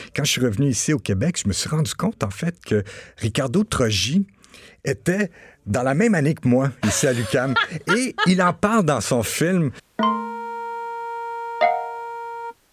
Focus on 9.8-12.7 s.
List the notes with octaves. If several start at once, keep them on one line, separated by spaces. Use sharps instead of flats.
A3 A#4 C6
D#5 F5 F#5